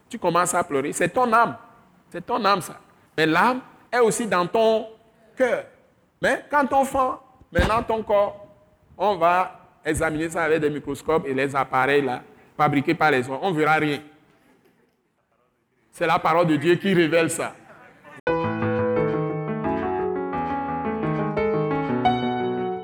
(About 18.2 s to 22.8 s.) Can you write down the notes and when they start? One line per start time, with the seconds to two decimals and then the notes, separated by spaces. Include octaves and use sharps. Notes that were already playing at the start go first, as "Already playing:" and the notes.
18.27 E3 B4
18.44 A2
18.62 A2
18.79 A2
18.96 D#3 A4
19.13 D#3
19.30 D#3
19.48 A3
19.64 F#2 E4
19.82 F#3 F#4
19.99 F#3 G#4
20.16 C#4
20.33 E2
20.50 C#4
20.68 E2
20.85 A3
21.03 D#3
21.19 G#3
21.37 G#3 A4
21.54 D#3
21.71 C#4
21.89 B2
22.05 B2 F#5
22.22 B2
22.40 F#3
22.57 F#3